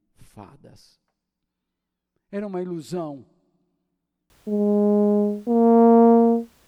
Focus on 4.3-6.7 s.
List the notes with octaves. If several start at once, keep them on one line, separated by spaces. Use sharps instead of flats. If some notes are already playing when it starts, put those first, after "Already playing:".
G#3
A#3